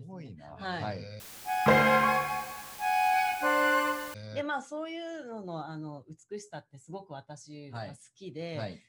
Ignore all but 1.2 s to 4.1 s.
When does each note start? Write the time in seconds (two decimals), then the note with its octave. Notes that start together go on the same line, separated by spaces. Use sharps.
1.45 F#5 G#5
1.66 D2 C5 C7
2.03 C#6
2.79 F#5 G#5
3.41 D4 C5 F#6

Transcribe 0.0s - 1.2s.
すごいな。はい。